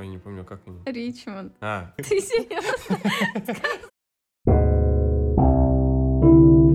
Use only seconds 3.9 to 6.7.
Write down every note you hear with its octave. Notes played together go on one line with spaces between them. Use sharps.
D2 G#2 B2
C2
D3 E4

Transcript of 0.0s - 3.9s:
я не помню, как они. Ричмонд. А. Ты серьезно